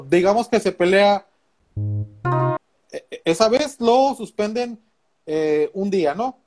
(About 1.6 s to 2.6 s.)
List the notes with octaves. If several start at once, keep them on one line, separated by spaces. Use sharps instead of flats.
G#2
C3 F4
D#4
F4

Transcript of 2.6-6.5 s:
e, e, esa vez lo suspenden eh, un día, ¿no?